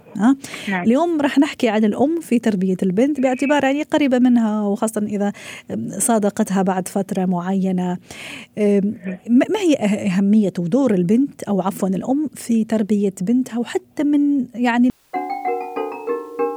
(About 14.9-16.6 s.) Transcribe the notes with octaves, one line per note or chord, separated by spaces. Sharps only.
D4 F#4 C5 F#5
G5
D4 F#4 A#4 F#5
A5
D4 F#4 A4 C5 A5
A#5
D#4 G4 A#4
D4 G4 A#4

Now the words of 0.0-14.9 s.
ها؟ نعم. اليوم راح نحكي عن الأم في تربية البنت باعتبار يعني قريبة منها وخاصة إذا صادقتها بعد فترة معينة. ما هي أه- أهمية ودور البنت أو عفوا الأم في تربية بنتها؟ وحتى من يعني